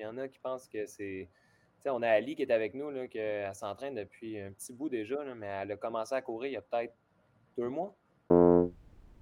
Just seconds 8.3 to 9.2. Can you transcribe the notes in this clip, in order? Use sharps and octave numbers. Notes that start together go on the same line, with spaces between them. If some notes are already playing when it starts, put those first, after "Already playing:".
Already playing: F2